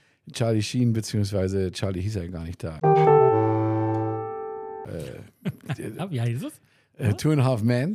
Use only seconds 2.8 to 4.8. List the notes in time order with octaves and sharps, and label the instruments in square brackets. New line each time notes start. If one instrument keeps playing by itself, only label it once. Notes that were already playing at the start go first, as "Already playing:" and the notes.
[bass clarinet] D#3 [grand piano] G4
[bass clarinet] D#3
[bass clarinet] D3 [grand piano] A4
[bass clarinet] C3
A2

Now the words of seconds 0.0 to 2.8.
Charlie Sheen, beziehungsweise Charlie hieß ja gar nicht da.